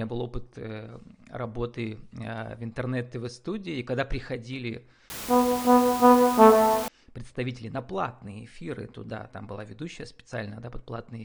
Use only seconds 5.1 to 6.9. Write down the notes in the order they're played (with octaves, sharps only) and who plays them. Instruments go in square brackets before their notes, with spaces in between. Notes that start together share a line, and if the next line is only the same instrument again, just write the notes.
[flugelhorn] B3
B3
B3
A3